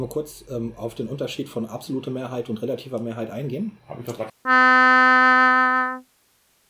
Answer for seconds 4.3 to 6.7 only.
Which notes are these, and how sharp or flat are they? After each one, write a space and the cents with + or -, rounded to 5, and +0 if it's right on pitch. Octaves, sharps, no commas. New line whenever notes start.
C4 -40